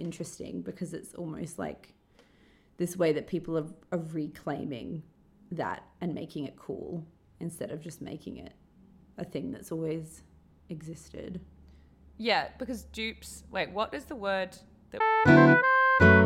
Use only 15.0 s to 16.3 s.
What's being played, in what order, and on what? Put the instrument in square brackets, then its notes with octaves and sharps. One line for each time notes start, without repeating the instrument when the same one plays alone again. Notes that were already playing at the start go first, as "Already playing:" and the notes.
Already playing: [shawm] A4
[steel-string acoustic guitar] D3 F#3 B3 E4 [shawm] B4
[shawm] C5
B4
C5
[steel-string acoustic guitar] F#2 F#3 A3 [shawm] B4